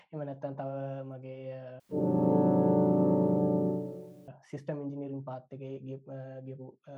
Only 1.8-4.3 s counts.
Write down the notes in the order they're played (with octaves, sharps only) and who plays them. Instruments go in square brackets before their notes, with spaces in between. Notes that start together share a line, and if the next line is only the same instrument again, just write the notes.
[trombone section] G#1 C3 F3 F#3 D4 A4